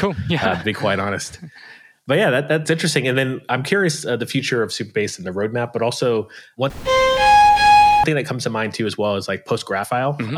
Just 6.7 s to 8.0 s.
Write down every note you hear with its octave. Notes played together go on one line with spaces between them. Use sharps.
C5
G#5
G#5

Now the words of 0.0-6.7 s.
Cool. Yeah. Uh, to be quite honest. but yeah, that, that's interesting. And then I'm curious uh, the future of Supabase and the roadmap, but also one